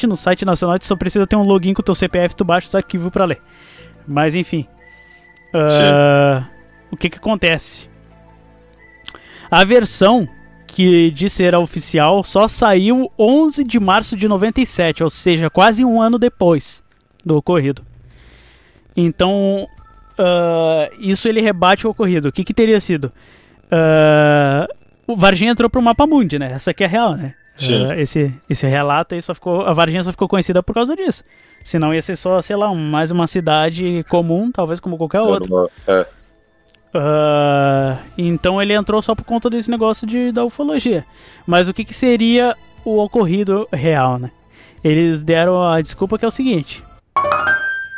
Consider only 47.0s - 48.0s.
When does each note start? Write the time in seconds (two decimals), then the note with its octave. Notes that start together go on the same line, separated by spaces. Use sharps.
47.16 C#6
47.24 D5
47.32 D#6
47.39 F6
47.47 G6